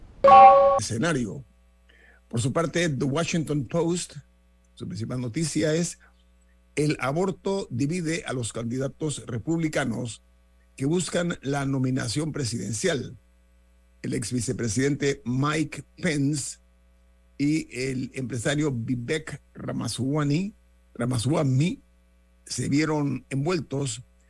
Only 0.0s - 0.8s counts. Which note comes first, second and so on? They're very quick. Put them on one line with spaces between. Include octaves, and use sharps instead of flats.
C#5 C#6 G5